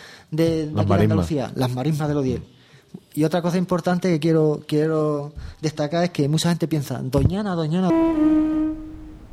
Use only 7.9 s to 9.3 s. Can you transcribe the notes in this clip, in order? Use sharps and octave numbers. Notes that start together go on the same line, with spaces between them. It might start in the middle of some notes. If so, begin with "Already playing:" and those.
Already playing: E4
D#4